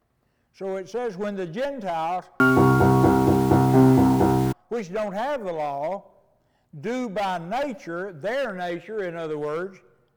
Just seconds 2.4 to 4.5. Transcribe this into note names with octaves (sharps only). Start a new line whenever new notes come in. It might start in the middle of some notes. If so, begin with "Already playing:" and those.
Already playing: C3 C#6 F6
C2
C2
C2
C2
C2
C3
C2
C2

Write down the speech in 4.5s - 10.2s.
which don't have the law, do by nature, their nature, in other words,